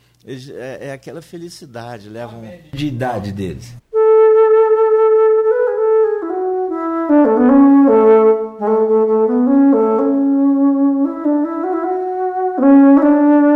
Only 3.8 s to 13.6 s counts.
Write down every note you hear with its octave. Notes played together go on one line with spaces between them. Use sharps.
A4
A4
B4
G#4
A4
G#4
E4
F#4
E4
D4
A3
B3
C#4
A3
G#3
A3
A3
A3
B3
C#4
A3
C#4
E4
D4
E4
F#4
E4
F#4
B3
C#4
E4
D4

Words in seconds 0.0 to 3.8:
eles, é, é, aquela felicidade. Levam, de idade deles?